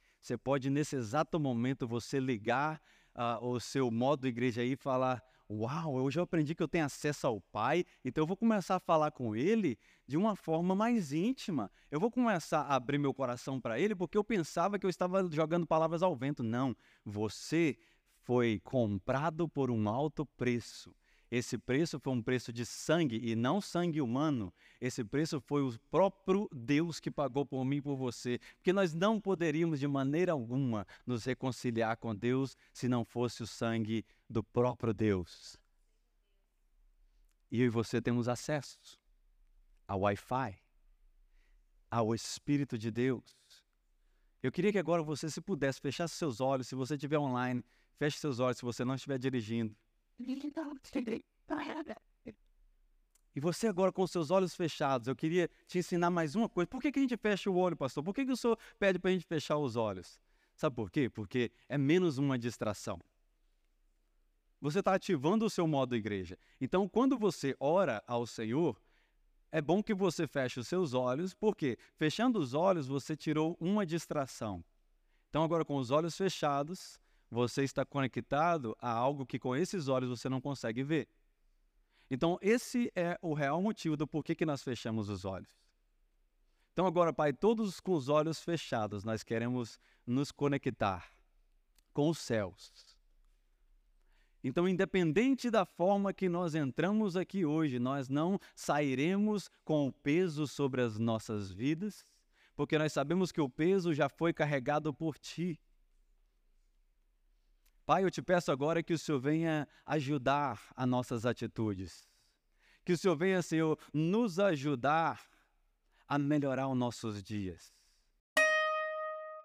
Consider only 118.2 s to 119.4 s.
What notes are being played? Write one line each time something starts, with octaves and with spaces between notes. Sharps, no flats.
D#5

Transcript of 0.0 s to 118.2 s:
Você pode, nesse exato momento, você ligar uh, o seu modo igreja aí e falar: Uau, hoje eu aprendi que eu tenho acesso ao Pai, então eu vou começar a falar com Ele de uma forma mais íntima. Eu vou começar a abrir meu coração para Ele porque eu pensava que eu estava jogando palavras ao vento. Não, você foi comprado por um alto preço. Esse preço foi um preço de sangue e não sangue humano. Esse preço foi o próprio Deus que pagou por mim e por você. Porque nós não poderíamos de maneira alguma nos reconciliar com Deus se não fosse o sangue do próprio Deus. E eu e você temos acesso ao Wi-Fi, ao Espírito de Deus. Eu queria que agora você, se pudesse, fechasse seus olhos. Se você estiver online, feche seus olhos se você não estiver dirigindo. E você agora com seus olhos fechados, eu queria te ensinar mais uma coisa. Por que, que a gente fecha o olho, pastor? Por que, que o senhor pede para a gente fechar os olhos? Sabe por quê? Porque é menos uma distração. Você está ativando o seu modo igreja. Então, quando você ora ao Senhor, é bom que você feche os seus olhos, porque fechando os olhos você tirou uma distração. Então, agora com os olhos fechados, você está conectado a algo que com esses olhos você não consegue ver. Então, esse é o real motivo do porquê que nós fechamos os olhos. Então, agora, Pai, todos com os olhos fechados, nós queremos nos conectar com os céus. Então, independente da forma que nós entramos aqui hoje, nós não sairemos com o peso sobre as nossas vidas, porque nós sabemos que o peso já foi carregado por Ti. Pai, eu te peço agora que o Senhor venha ajudar as nossas atitudes. Que o Senhor venha, Senhor, nos ajudar a melhorar os nossos dias.